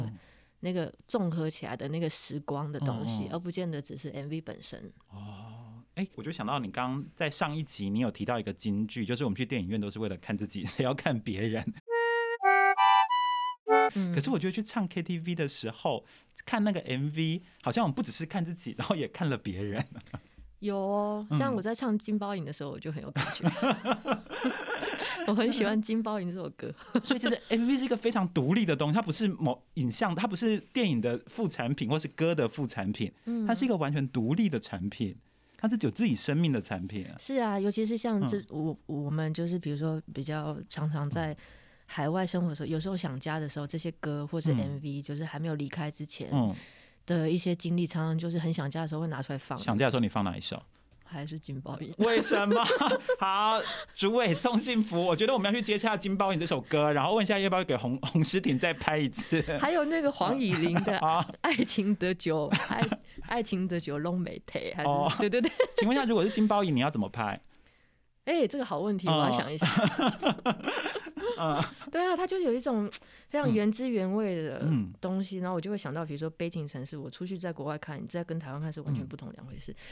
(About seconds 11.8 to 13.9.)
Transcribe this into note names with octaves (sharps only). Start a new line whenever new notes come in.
A#4
G4 F#5 G5
G5 A5 B5 D6
B5
C#4 A4 F#5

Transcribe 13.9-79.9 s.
嗯可是我觉得去唱 KTV 的时候，看那个 MV，好像我们不只是看自己，然后也看了别人。有哦，嗯像我在唱《金包银》的时候，我就很有感觉。我很喜欢《金包银》这首歌。所以其实 MV 是一个非常独立的东西，它不是某影像，它不是电影的副产品，或是歌的副产品，嗯它是一个完全独立的产品，它是有自己生命的产品啊。是啊，尤其是像这、嗯我我们就是比如说比较常常在 海外生活的时候，有时候想家的时候，这些歌或是嗯 MV，就是还没有离开之前嗯，的一些经历，常常就是很想家的时候会拿出来放。想家的时候你放哪一首？还是金包银。为什么？好，主委送幸福，我觉得我们要去接洽《金包银》这首歌，然后问一下要不要给洪洪 诗婷再拍一次。还有那个黄以玲的啊《爱情的酒》，爱爱情的酒龙美腿，还是、哦对对对。请问一下，如果是金包银，你要怎么拍？哎、这个好问题，我哦要想一想。嗯对啊，它就有一种非常原汁原味的嗯东西，然后我就会想到，比如说《悲情城市》，我出去在国外看，你在跟台湾看是完全不同两回事。